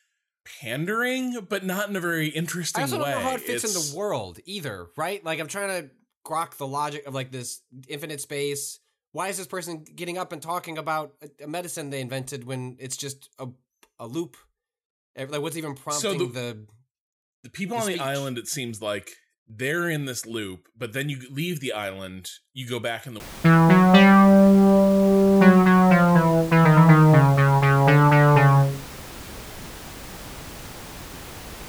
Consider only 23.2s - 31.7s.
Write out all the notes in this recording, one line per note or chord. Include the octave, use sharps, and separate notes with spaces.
E3
F#3
G3
F#3
F#3
F3
E3
E3
D#3
E3
D#3
C#3
C#3
C#3
D3
D3
C#3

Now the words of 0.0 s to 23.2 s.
pandering, but not in a very interesting I also way. don't know how it fits in the world either, right? Like I'm trying to grok the logic of like this infinite space. Why is this person getting up and talking about a- a medicine they invented when it's just a a loop? Like what's even prompting the- the, the people the on the island it seems like they're in this loop but then you leave the island you go back in the